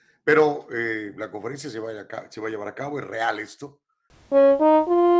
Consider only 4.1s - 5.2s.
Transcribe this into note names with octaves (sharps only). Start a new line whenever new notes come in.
C#4
D#4
F4